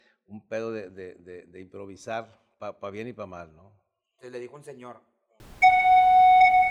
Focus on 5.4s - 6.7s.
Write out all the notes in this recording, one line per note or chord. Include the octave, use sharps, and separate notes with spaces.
F#5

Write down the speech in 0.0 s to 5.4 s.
un pedo de, de- de- de improvisar para bien y para mal, ¿no? Entonces le dijo un señor,